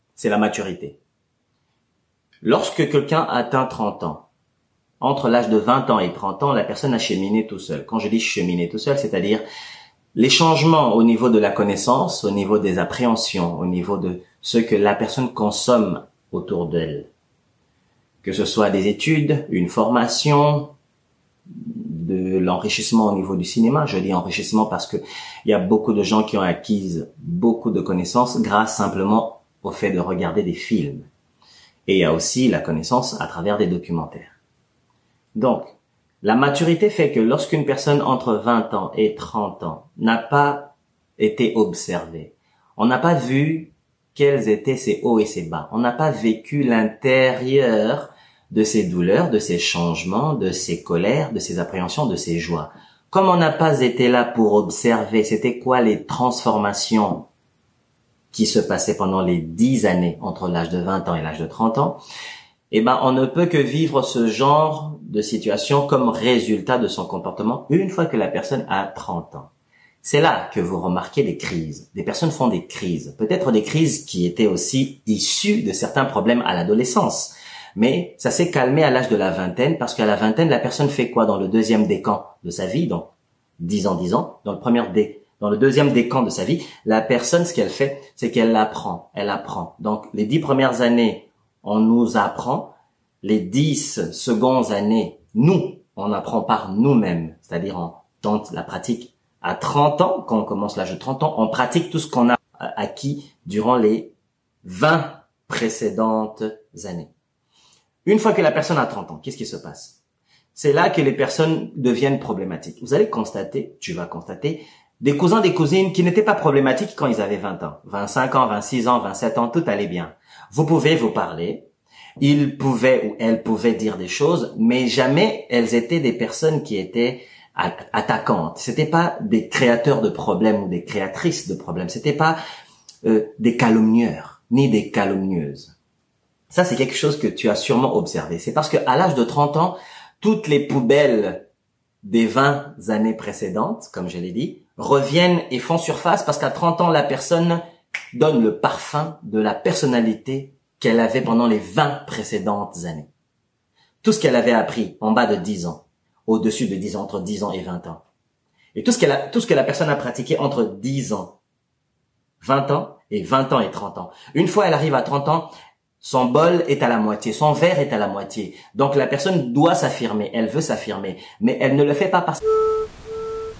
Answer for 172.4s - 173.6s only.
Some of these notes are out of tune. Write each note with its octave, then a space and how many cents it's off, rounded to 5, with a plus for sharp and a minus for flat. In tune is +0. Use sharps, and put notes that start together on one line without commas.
A4 -10
A4 +15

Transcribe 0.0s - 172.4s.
c'est la maturité. Lorsque quelqu'un atteint 30 ans, entre l'âge de 20 ans et 30 ans, la personne a cheminé tout seul. Quand je dis cheminer tout seul, c'est-à-dire les changements au niveau de la connaissance, au niveau des appréhensions, au niveau de ce que la personne consomme autour d'elle. Que ce soit des études, une formation, de l'enrichissement au niveau du cinéma. Je dis enrichissement parce que il y a beaucoup de gens qui ont acquis beaucoup de connaissances grâce simplement au fait de regarder des films. Et il y a aussi la connaissance à travers des documentaires. Donc, la maturité fait que lorsqu'une personne entre 20 ans et 30 ans n'a pas été observée, on n'a pas vu quels étaient ses hauts et ses bas, on n'a pas vécu l'intérieur de ses douleurs, de ses changements, de ses colères, de ses appréhensions, de ses joies. Comme on n'a pas été là pour observer c'était quoi les transformations qui se passaient pendant les dix années entre l'âge de 20 ans et l'âge de 30 ans, eh ben, on ne peut que vivre ce genre de situation comme résultat de son comportement une fois que la personne a 30 ans. C'est là que vous remarquez des crises. Des personnes font des crises. Peut-être des crises qui étaient aussi issues de certains problèmes à l'adolescence. Mais ça s'est calmé à l'âge de la vingtaine parce qu'à la vingtaine, la personne fait quoi dans le deuxième décan de sa vie, donc 10 ans, 10 ans, dans le premier dé, dans le deuxième décan de sa vie, la personne, ce qu'elle fait, c'est qu'elle apprend, elle apprend. Donc, les dix premières années on nous apprend les dix secondes années, nous, on apprend par nous-mêmes, c'est-à-dire on tente la pratique. À 30 ans, quand on commence l'âge de 30 ans, on pratique tout ce qu'on a acquis durant les 20 précédentes années. Une fois que la personne a 30 ans, qu'est-ce qui se passe? C'est là que les personnes deviennent problématiques. Vous allez constater, tu vas constater, des cousins, des cousines qui n'étaient pas problématiques quand ils avaient 20 ans, 25 ans, 26 ans, 27 ans, tout allait bien. Vous pouvez vous parler, ils pouvaient ou elles pouvaient dire des choses, mais jamais elles étaient des personnes qui étaient attaquantes. C'était pas des créateurs de problèmes ou des créatrices de problèmes. C'était pas euh, des calomnieurs ni des calomnieuses. Ça, c'est quelque chose que tu as sûrement observé. C'est parce que à l'âge de 30 ans, toutes les poubelles des 20 années précédentes, comme je l'ai dit, reviennent et font surface parce qu'à 30 ans, la personne donne le parfum de la personnalité qu'elle avait pendant les 20 précédentes années. Tout ce qu'elle avait appris en bas de 10 ans, au-dessus de 10 ans, entre 10 ans et 20 ans. Et tout ce, que la personne a pratiqué entre 10 ans, 20 ans et 20 ans et 30 ans. Une fois elle arrive à 30 ans, son bol est à la moitié, son verre est à la moitié. Donc la personne doit s'affirmer, elle veut s'affirmer, mais elle ne le fait pas parce